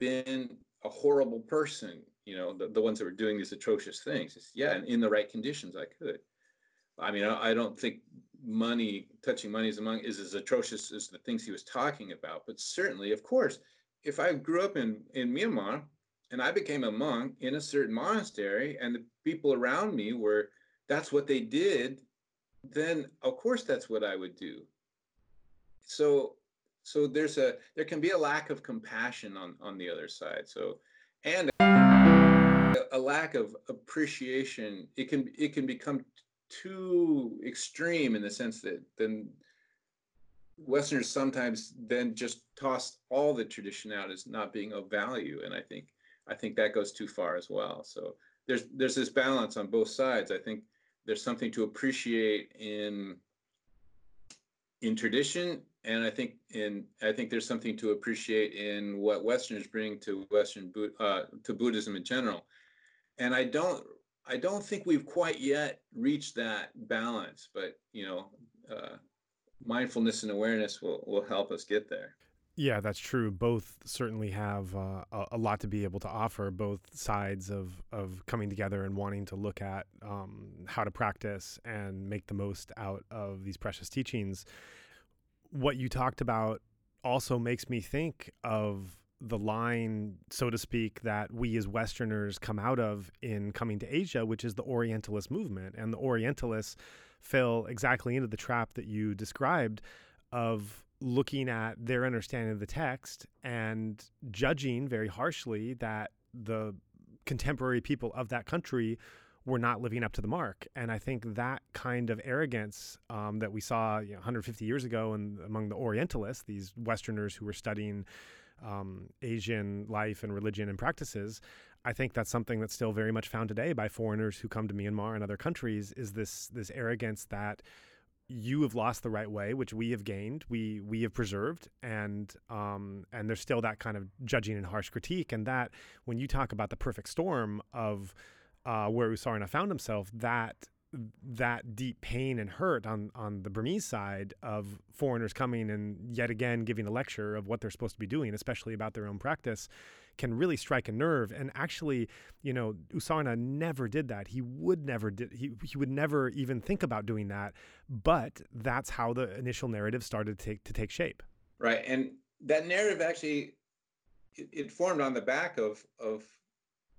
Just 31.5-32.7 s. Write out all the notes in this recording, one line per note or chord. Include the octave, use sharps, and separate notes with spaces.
G3 F5
C3
C2
E3